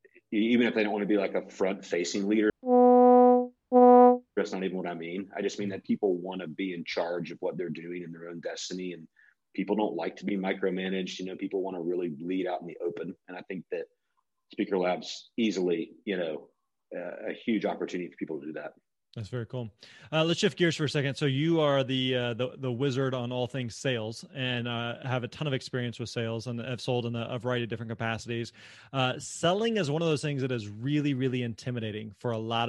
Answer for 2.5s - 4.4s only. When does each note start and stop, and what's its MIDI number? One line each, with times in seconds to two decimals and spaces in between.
2.65 3.43 59
3.73 4.11 59